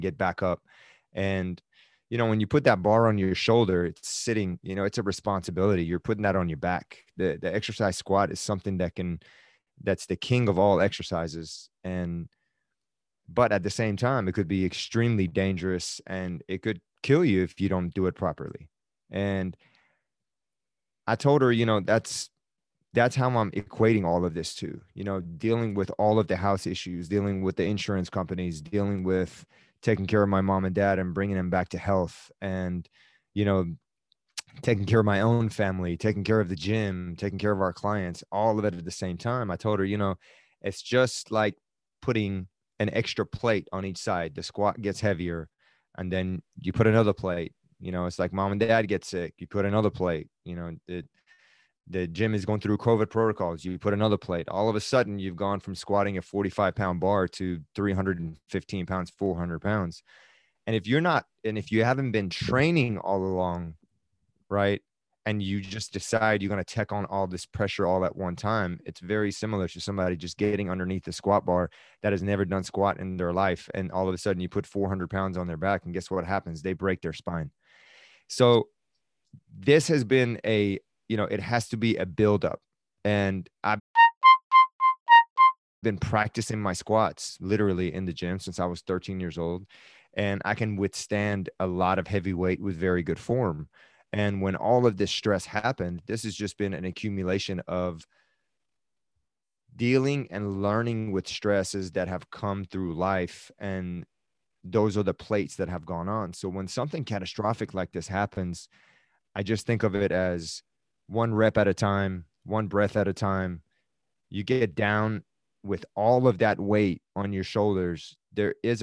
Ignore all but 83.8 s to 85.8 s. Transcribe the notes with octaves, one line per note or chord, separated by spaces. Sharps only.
A#5
C6
C6
C6
A#5
C6